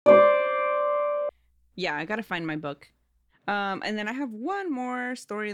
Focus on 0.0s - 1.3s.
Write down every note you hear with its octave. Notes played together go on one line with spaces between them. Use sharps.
C5 D5